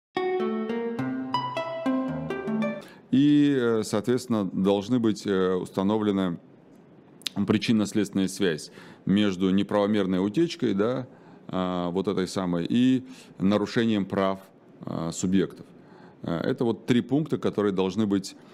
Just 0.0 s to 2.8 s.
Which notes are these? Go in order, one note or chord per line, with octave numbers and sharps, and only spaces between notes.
F#4
A3
A#3
C3
B5
E5
C4
D#2
G4
A3
D5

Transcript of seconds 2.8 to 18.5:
и, э, соответственно, должны быть э, установлены причинно-следственная связь между неправомерной утечкой, да, а, вот этой самой, и нарушением прав субъектов. Э, это вот три пункта, которые должны быть